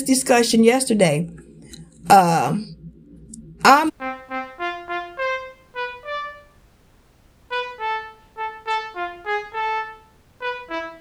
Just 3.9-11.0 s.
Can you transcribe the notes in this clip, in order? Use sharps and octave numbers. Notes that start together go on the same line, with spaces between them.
C4
C4
F4
F4
C5
B4
D5
B4
A4
A4
A4
F4
G#4
A4
B4
E4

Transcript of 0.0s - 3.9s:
discussion yesterday. Um, I'm